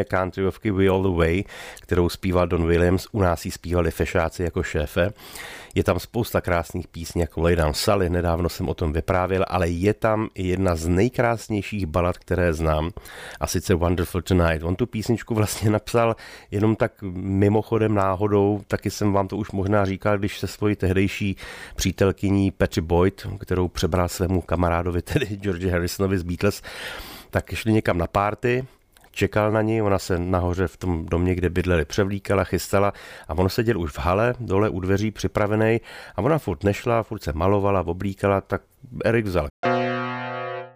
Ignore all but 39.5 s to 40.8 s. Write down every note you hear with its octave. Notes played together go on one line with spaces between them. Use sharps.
B2 C5 F5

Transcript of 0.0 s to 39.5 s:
countryovky We All The Way, kterou zpíval Don Williams, u nás ji zpívali fešáci jako šéfe. Je tam spousta krásných písní jako Lay Down Sally, nedávno jsem o tom vyprávěl, ale je tam jedna z nejkrásnějších balad, které znám, a sice Wonderful Tonight. On tu písničku vlastně napsal jenom tak mimochodem náhodou, taky jsem vám to už možná říkal, když se svojí tehdejší přítelkyní Patty Boyd, kterou přebral svému kamarádovi, tedy George Harrisonovi z Beatles, tak šli někam na párty, čekal na ní, ona se nahoře v tom domě, kde bydleli, převlíkala, chystala a on seděl už v hale, dole u dveří připravený a ona furt nešla, furt se malovala, oblíkala, tak Erik vzal